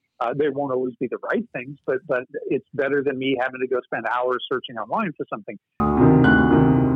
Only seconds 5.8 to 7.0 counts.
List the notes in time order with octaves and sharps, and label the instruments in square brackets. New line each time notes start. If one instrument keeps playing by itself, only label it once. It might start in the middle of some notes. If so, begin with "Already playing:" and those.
Already playing: [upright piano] D2 D#6
C3 D#3
D2 F#6
C3 D#3